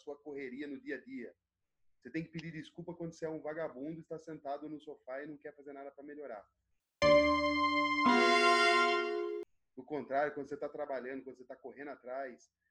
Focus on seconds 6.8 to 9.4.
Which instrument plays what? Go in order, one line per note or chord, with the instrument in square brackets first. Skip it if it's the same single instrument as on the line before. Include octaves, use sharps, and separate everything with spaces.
[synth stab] D#2 D5 [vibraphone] D4 [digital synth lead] C6
[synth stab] B3 [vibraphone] F4 G#4 [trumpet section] F#4 F5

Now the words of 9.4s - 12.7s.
Do contrário, quando você está trabalhando, quando você está correndo atrás,